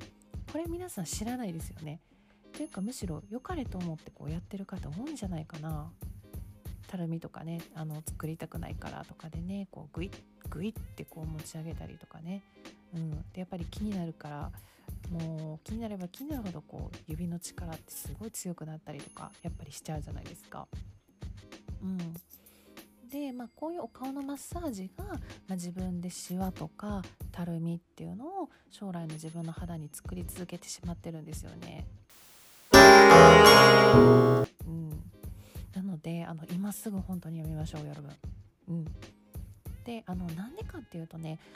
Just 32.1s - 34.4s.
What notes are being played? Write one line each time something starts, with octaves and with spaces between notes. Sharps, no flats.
G#3 C#4 D4 E4 G4 A#4 C#5 G5
E2 C#3
C2 C6 C#6
B2 E4 G#4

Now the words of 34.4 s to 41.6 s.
うん、なのであの今すぐ本当にやめましょう夜分。うん、であのなんでかっていうとね